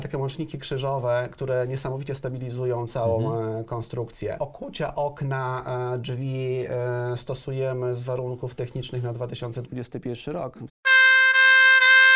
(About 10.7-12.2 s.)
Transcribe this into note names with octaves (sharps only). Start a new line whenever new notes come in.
C5
C5
C5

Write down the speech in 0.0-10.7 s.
takie łączniki krzyżowe, które niesamowicie stabilizują całą e, konstrukcję. Okucia okna, drzwi stosujemy z warunków technicznych na 2021 rok, w